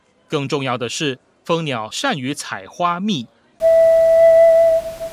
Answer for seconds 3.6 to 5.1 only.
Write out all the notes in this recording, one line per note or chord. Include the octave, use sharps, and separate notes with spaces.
E5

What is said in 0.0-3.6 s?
更重要的是，蜂鸟善于采花蜜。